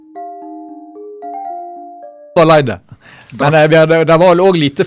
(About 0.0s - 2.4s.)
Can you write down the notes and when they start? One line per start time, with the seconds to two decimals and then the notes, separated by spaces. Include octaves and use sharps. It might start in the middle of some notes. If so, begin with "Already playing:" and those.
Already playing: D#4
0.15 G4 F5
0.42 D#4
0.69 D4
0.95 G#4
1.22 D4 F5
1.34 G5
1.45 F4 F5
1.76 D4
2.03 D5